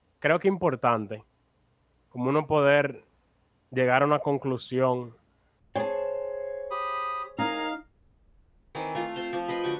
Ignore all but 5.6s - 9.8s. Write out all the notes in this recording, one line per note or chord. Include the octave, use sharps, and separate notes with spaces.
G#4 C5 C#5 G5 A5
G4 B5 D#6
D#4 A#4 F5 G#5 A#5
D#3 E3 C4
A3 F4
C4 C5 F5
F3
B4 D#5 G5 C6
D3 F#4 G4 C#6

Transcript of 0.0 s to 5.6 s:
creo que es importante, como uno poder llegar a una conclusión,